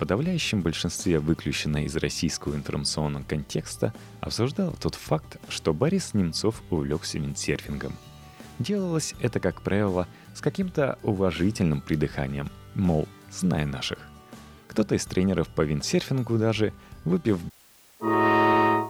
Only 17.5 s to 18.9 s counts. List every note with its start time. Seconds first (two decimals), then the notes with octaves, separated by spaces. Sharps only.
18.02 A2 G#3 A3 F#4 D#5 A#5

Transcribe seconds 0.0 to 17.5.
подавляющем большинстве выключенная из российского информационного контекста, обсуждала тот факт, что Борис Немцов увлекся виндсерфингом. Делалось это, как правило, с каким-то уважительным придыханием, мол, знай наших. Кто-то из тренеров по виндсерфингу даже, выпив в